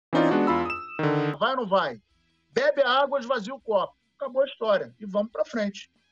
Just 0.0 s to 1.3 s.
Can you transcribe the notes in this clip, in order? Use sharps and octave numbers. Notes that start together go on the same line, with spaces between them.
E3 C4 C#4 D#4 F4 D5
G#3 B3 D4 F#4
E2 F4 B5 E6
D#6 E7
D3 D#3